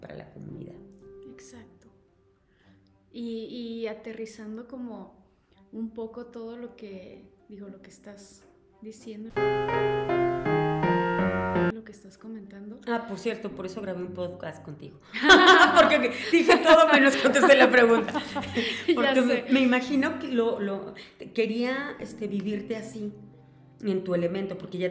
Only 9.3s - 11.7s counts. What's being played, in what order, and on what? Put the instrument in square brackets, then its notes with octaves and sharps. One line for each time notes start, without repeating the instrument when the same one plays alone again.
[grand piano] C3 G#4
A#4
C3 G#4
C3 F4
D#3 G#4
F3 A#4
F#2
F3